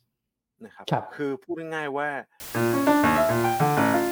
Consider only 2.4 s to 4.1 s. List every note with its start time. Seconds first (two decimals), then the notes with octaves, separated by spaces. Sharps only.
2.54 A#2
2.73 C#4
2.87 D4
3.03 D#2
3.16 E5
3.29 A#2
3.44 G5
3.60 D3
3.77 A1
3.93 F4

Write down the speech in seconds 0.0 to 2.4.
นะครับครับคือพูดง่ายๆว่า